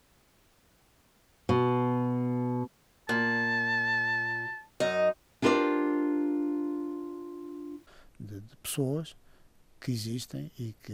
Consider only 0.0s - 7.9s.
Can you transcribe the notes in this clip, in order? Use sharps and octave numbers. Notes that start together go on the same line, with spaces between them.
B2
A#2 A5
F#2 D#4 D#5
D4 F4 G4 A#4 C5 D5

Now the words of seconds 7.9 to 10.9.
de, de, pessoas que existem e que